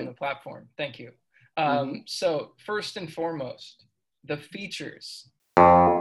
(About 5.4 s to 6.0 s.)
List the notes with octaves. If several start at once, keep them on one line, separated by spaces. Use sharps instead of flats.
F2